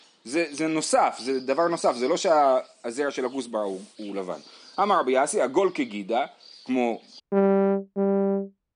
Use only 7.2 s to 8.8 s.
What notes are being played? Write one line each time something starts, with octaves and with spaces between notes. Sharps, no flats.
G3
G3